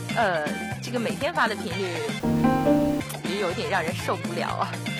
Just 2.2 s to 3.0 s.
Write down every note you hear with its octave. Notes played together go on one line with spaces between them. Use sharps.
F2 D#3 A#3
C4
A#3 D4